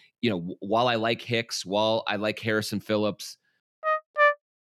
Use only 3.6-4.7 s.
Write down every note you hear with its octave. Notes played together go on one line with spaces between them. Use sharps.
D#5
D5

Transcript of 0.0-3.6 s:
you know, while I like Hicks, while I like Harrison Phillips,